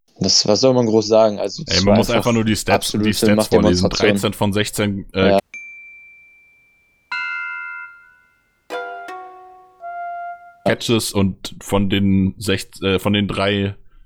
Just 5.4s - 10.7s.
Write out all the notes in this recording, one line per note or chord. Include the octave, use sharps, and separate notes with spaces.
D7
B5 F6 F#6 C7 E7
G4 B4 F5
F#4
F5